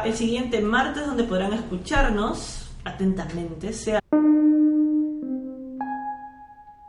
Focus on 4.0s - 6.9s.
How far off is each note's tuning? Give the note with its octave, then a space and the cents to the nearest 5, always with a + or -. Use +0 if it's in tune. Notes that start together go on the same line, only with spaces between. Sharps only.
D#4 -40
C4 -5
G#5 +0